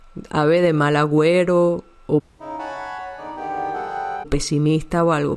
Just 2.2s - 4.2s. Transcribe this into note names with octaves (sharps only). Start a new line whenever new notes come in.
C#3 D#4 E4
C#5 F#5 G#5 A5 B5
E2 D3 D#4 D5
E2 D3 D#3 B3 G4 G5
F3 G3 G#4 A4 F#5 G5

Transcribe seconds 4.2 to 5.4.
pesimista o algo,